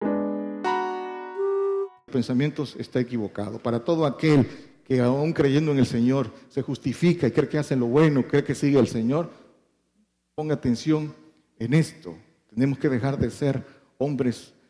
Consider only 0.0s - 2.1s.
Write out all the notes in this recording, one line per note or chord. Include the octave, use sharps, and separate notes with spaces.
G#3 B3 D4
F#4 A#5 B5
G4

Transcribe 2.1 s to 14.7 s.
pensamientos, está equivocado. Para todo aquel que aún creyendo en el Señor se justifica y cree que hace lo bueno, cree que sigue al Señor, ponga atención en esto. Tenemos que dejar de ser hombres,